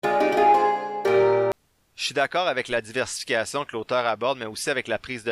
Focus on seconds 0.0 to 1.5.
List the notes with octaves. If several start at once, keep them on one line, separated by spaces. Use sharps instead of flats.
D3 G#3 F4 G#4
D#4 G4
G4
F4 G#4
G#4 C5
A#2 G3 G4 A#4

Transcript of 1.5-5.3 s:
Je suis d'accord avec la diversification que l'auteur aborde, mais aussi avec la prise de